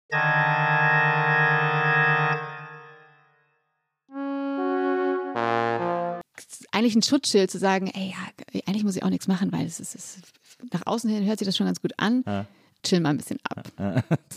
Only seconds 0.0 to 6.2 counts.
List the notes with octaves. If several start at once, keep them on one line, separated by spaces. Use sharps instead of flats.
D3 D#3 D#5 A5 G#6 A#6
C#4
F#4
A#2
F3